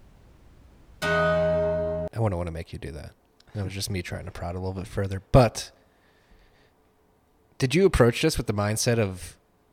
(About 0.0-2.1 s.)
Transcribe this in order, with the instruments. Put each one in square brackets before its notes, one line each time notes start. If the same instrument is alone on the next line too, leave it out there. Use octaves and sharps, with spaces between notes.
[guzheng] E2 D#4 F#5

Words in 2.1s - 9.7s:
I wouldn't want to make you do that. That was just me trying to prod a little bit further. But did you approach this with the mindset of